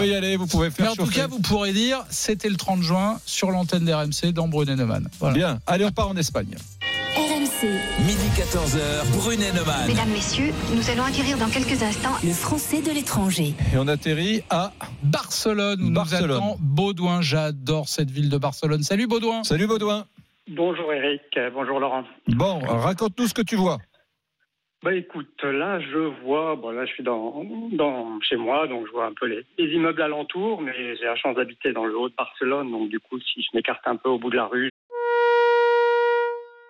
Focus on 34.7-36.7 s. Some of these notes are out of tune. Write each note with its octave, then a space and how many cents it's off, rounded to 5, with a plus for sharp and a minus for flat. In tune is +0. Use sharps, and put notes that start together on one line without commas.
A#4 +35